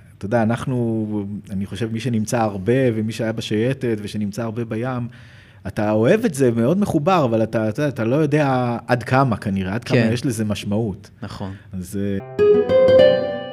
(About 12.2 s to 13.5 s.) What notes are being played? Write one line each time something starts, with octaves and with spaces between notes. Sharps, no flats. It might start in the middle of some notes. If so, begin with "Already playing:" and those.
Already playing: C3
G#4
B3
C5
C5
C3 D5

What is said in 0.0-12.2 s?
אתה יודע, אנחנו, אני חושב, מי שנמצא הרבה, ומי שהיה בשייטת, ושנמצא הרבה בים, אתה אוהב את זה, מאוד מחובר, אבל אתה, אתה, אתה לא יודע עד כמה כנראה, עד כמה כן. יש לזה משמעות. נכון. אז...